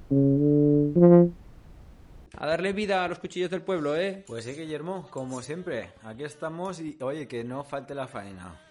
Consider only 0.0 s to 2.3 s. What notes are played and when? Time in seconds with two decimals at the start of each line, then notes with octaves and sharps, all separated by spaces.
0.10 C#3
0.38 D3
0.96 F3